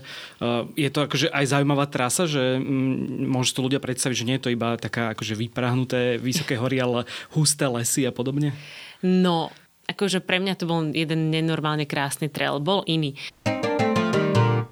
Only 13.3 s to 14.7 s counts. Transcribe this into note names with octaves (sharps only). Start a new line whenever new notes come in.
C4 D#4
A#3 D4
A3 C4
F3 A3
D#3 G3
A#2 D3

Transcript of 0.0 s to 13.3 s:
Eh, je to akože aj zaujímavá trasa, že mm, môžu to ľudia predstaviť, že nie je to iba taká akože vyprahnuté vysoké hory, ale husté lesy a podobne? No, akože pre mňa to bol jeden nenormálne krásny trail. Bol iný.